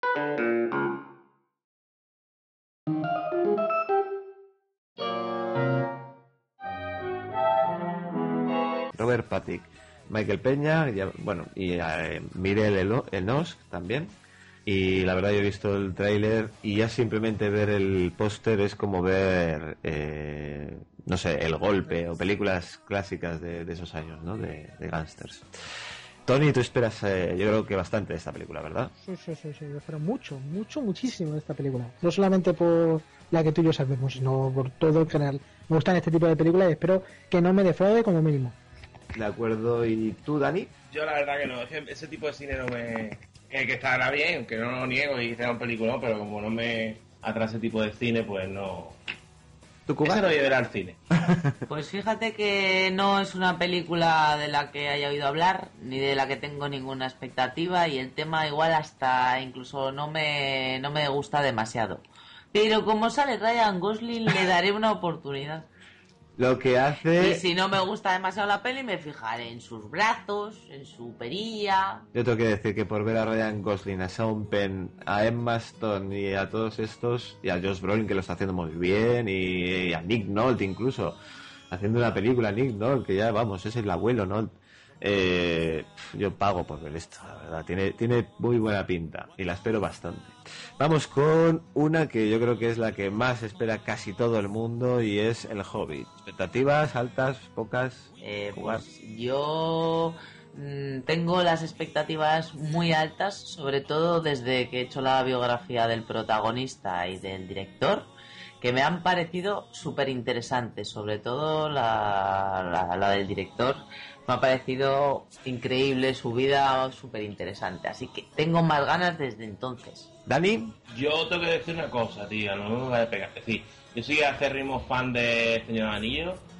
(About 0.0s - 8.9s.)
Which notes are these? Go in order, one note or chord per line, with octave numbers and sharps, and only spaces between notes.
B4
D3
A#2
C#2
D#3
F5
D#5
F4
G#3
E5
E6
G4
A#2 F#3 A#3 A#4 C#5 D5
C3 A#4
F#2 D#5 G5
G#1 F#4
E5 G5 A5
F3 G3
E3 G#3 B3
G#4 B4 C5 E5 A#5 C#6